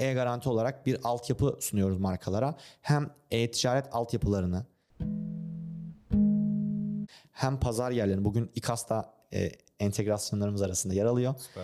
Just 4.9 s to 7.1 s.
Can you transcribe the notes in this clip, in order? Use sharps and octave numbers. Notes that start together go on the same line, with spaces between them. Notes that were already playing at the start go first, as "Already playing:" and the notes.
E3 G#3
D#3 G#3